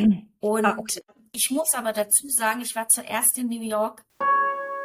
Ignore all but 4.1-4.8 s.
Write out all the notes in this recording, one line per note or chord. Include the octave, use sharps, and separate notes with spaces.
C#5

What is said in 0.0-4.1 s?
Und ah, okay. Ich muss aber dazu sagen, ich war zuerst in New York.